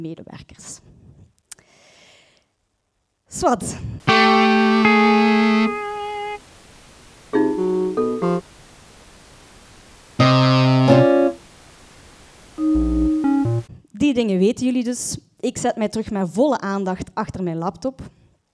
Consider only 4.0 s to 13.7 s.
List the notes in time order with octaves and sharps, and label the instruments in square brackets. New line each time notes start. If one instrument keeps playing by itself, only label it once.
[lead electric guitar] A3 [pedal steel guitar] G4
[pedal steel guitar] G#4
[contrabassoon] C3 [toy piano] D#4 F4 G#4
[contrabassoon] F#3
[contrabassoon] B2 [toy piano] A4
[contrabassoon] F3 [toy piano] G4
[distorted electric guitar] C3 [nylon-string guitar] D#5
[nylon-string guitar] C#4 F4 D5
[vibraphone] D#4 C#5
[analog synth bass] A#1
C#4
A#2